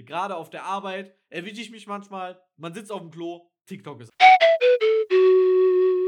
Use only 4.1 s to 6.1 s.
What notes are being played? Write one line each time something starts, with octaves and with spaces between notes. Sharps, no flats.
F#5
E5
B4
A4
F#4